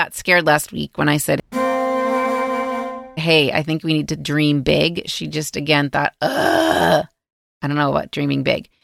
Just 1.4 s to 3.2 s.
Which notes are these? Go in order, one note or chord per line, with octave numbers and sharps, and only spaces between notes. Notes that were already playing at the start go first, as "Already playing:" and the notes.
A#3 C4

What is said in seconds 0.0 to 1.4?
got scared last week when I said,